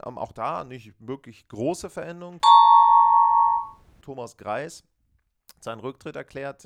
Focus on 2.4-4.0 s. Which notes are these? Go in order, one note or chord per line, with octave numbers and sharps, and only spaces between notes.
A5 A#5 C#6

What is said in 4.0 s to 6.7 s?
Thomas Greis seinen Rücktritt erklärt.